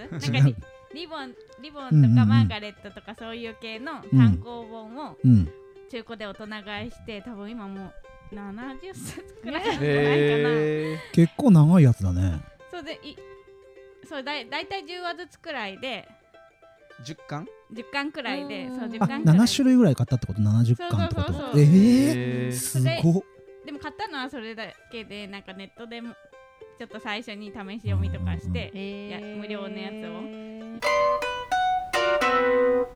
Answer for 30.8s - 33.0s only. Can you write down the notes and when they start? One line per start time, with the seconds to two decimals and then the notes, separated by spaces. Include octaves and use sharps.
30.82 B3 D5 C6
31.22 B4
31.52 F#5
31.93 F4 F#4 A#4 D5
32.21 B3 C4 F#4 B4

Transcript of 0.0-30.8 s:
なんかリリボンリボンとうんうんうんかマーガレットとかそういう系の単行本をうん。中古で大人買いして多分今も う70冊くらいなんじゃないかな、へ結構長いやつだね。そうでい そうだいだいたい10話ずつくらいで。ー、10巻？10巻くらいで。うん。そう10あ巻くらい。7種類ぐらい買ったってこと？70巻ってこと？そうそうそうそう。えへーえすごっ。でも買ったのはそれだけでなんかネットでもちょっと最初に試し読みとかしていや無料のやつを。